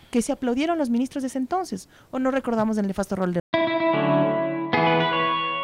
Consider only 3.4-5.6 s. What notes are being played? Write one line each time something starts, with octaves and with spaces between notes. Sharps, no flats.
E4
E4
E4
D3 F#3 A3 C#4
E3 B3 G#4
B4
B4
C#5